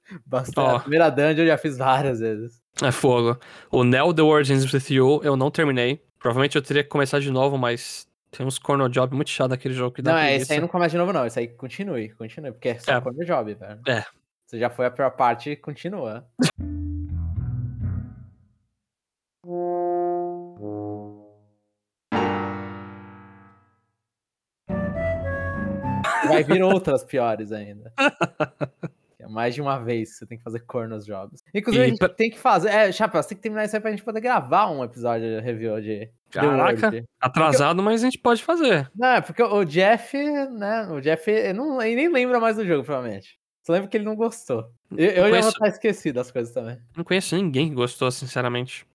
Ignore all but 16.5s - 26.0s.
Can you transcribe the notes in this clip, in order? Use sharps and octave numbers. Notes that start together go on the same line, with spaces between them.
E2 C4 D4
E1 E2
B1 G#2 B2
A#1 F#2 B2 G#3
F3
G#2
G2 A#2 F#4 A4 A#5
E2 A2 F#3 D5
F#1 F2 E5
C#5
D2 G2
G2 C3 A5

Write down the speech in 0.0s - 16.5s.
Bastante. Ó. A primeira dungeon eu já fiz várias vezes. É fogo. O Neo The Origins with You eu não terminei. Provavelmente eu teria que começar de novo, mas tem uns corner job muito chato naquele jogo que dá não, é, esse aí não começa de novo, não. Esse aí continue, continue, porque é só É. corner job, velho. É. Você já foi a pior parte, continua.